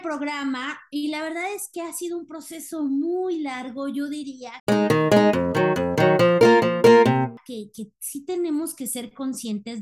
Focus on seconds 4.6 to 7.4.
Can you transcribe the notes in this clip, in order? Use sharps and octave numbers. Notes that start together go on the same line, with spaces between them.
G#3 D#4
D#3
G#3 D#4
F2
D#3 F#3
F2
D#3 F#3
F3
A#3 F4 A#4
F3
A#3 F4 A#4
C3